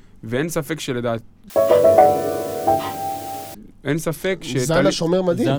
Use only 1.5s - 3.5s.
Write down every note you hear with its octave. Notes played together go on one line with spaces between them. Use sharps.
C#5 E5
B4 D5
C#5 E5
D5 F#5
E5 G5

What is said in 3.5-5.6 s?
אין ספק זבה שומר מדהים.